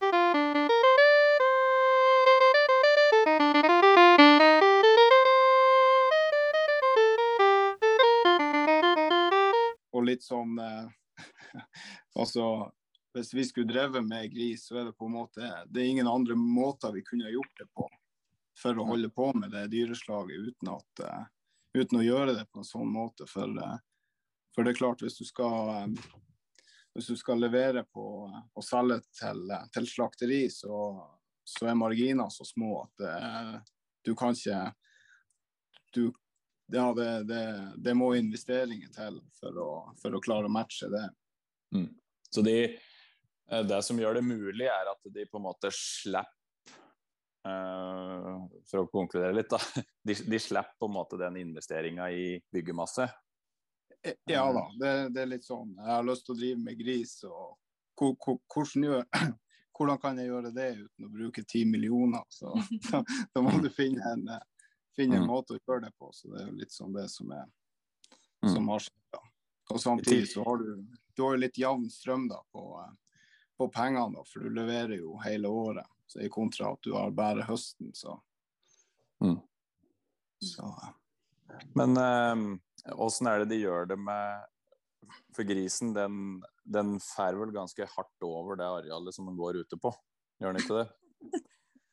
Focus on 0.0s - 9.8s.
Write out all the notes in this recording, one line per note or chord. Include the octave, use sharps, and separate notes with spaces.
G4
F4
D4
D4
A#4
C5
D5
C5
C5
C5
D5
C5
D5
D5
A4
D#4
D4
D4
D#4
F4
G4
F4
D4
D#4
G4
A4
A#4
C5
C5
D#5
D5
D#5
D5
C5
A4
A#4
G4
A4
C5
A#4
F4
D4
D4
D#4
F4
D#4
F4
G4
A#4